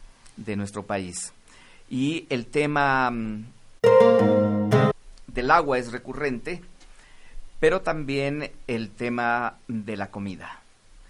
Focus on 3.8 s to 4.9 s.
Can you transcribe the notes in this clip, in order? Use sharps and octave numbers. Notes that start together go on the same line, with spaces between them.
A#4 C5
A#3
G#2
D2 C3 G#3